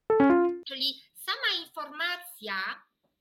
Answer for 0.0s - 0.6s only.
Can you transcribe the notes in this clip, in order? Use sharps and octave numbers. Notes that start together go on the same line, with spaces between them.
A4
C#4
F4